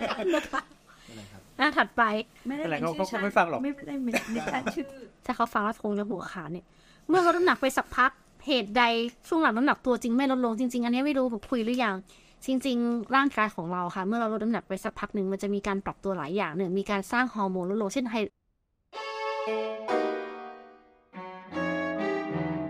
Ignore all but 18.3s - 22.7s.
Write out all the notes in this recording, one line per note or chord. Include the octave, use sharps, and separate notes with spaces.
A4 C#5
A3
A#3 D#4 F#4 G4 B4
F#3
F2 C#4 D#4 E4 C#5
G#3 G4 B5 D#6
E2 D3 E3 F#3